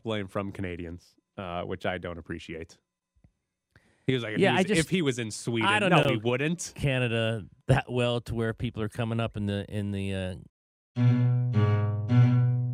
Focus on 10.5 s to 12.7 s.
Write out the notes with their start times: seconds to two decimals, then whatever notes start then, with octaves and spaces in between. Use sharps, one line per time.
10.97 B2
11.54 G#2
12.09 B2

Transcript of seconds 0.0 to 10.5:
blame from Canadians, uh, which I don't appreciate. He was like, if, Yeah, he, I was, just- if he was in Sweden, I don't no, know he wouldn't. Canada that well to where people are coming up in the in the uh,